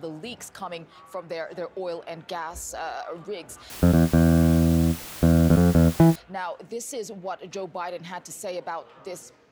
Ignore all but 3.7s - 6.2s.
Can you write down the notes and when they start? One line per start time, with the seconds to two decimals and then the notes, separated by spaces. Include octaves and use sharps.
3.83 F2
3.93 E2
4.13 E2
5.23 E2
5.50 E2
5.57 F2
5.75 E2
6.00 E3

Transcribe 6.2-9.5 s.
Now, this is what Joe Biden had to say about this